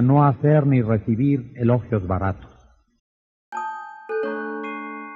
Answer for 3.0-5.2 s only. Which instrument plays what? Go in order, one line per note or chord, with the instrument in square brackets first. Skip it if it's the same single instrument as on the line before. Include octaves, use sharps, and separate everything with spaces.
[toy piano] G#5 A5 D#6 [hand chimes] G6
[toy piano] A4 [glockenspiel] G#5 G6 [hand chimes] F#6
[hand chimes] A3 D4 [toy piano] C#5 [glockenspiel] A#5 C#6 F#6
[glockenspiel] C#6 C7 D#7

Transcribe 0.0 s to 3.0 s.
no hacer ni recibir elogios baratos.